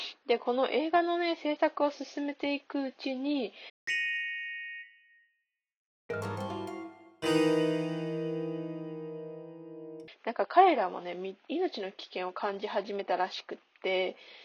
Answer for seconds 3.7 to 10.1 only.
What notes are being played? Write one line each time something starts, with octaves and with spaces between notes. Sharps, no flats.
A#6 B6 C#7 D#7 F7 F#7
G#2 E3 G#3 A#4 F6
F#3 G3 A#3 D#4 A5 C6 C#6
G3 C4 E4
F4 F#4
F5
D#3 E3 D#4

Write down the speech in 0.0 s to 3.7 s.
で、この映画のね、制作を進めていくうちに、